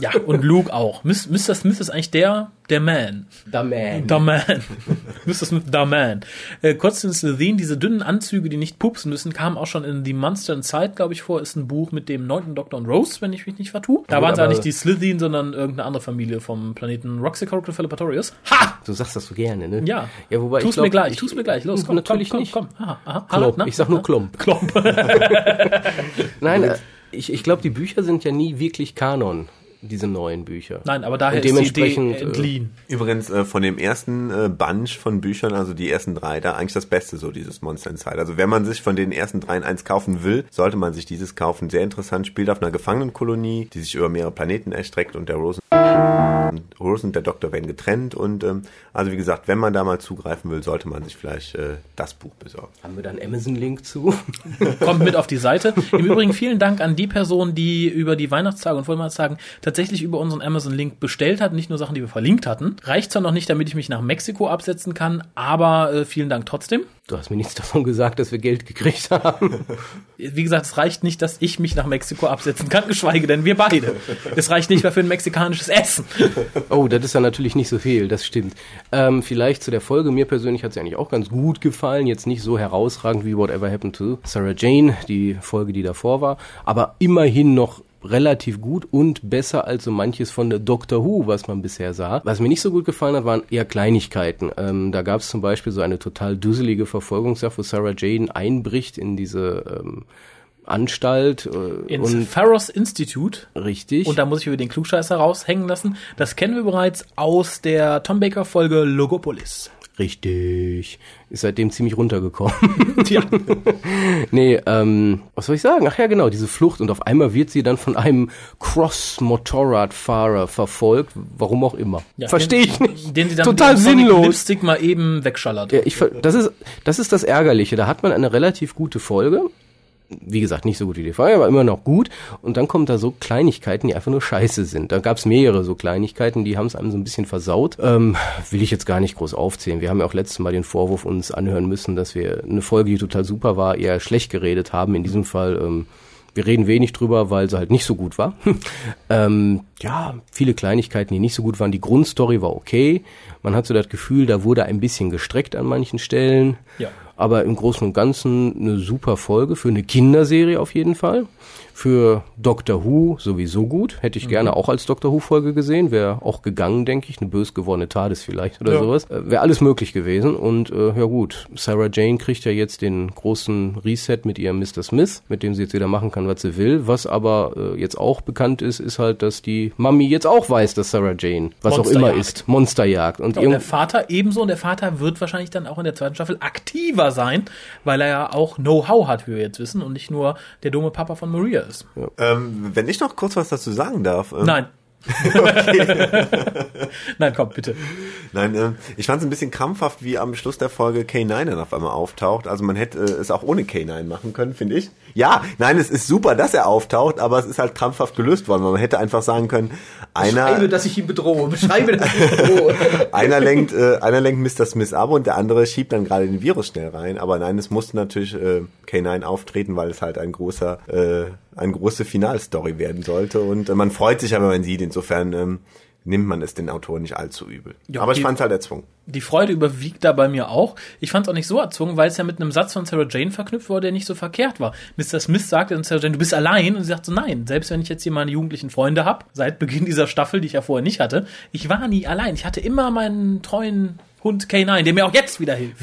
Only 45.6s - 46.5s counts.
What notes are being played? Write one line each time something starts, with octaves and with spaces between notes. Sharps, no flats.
D#3 E4
D#3
D#2